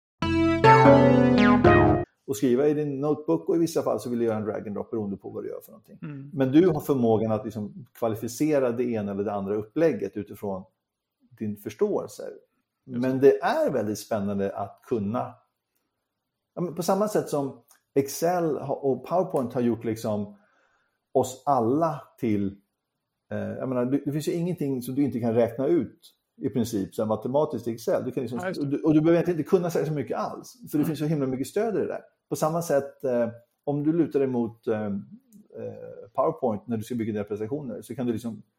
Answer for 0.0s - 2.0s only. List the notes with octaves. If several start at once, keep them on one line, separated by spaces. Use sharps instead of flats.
F1 E4
C3 A4 C#5
F1 B3 C#4
G#3
D2 G#2 F4 D#5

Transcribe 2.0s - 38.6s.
och skriva i din notebook och i vissa fall så vill du göra en drag and drop beroende på vad du gör för någonting. Mm. Men du har förmågan att liksom kvalificera det ena eller det andra upplägget utifrån din förståelse. Men det är väldigt spännande att kunna, på samma sätt som Excel och PowerPoint har gjort liksom oss alla till, eh, jag menar, det, finns ju ingenting som du inte kan räkna ut i princip så här, matematiskt i Excel. Du kan liksom, Ja, just och, du, och du behöver inte kunna så mycket alls, för det finns så himla mycket stöd i det där. På samma sätt, eh, om du lutar dig mot eh, eh, PowerPoint när du ska bygga dina presentationer så kan du liksom